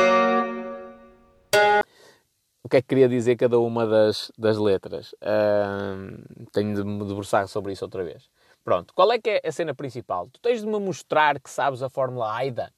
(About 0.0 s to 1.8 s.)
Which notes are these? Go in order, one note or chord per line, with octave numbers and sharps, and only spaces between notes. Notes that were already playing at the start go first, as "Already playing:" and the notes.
Already playing: F#3 A#3
G#3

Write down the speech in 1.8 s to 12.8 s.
O que é que queria dizer cada uma das, das letras. Uh, tenho de me debruçar sobre isso outra vez. Pronto, qual é que é a cena principal? Tu tens de me mostrar que sabes a fórmula AIDA?